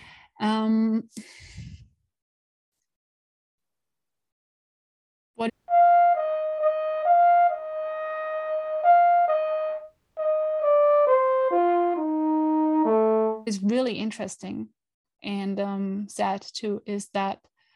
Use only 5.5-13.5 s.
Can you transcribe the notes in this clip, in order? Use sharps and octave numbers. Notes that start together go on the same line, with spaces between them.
F5
D#5
D#5
F5
D#5
F5
D#5
D#5
D5
C5
F4
D#4
A3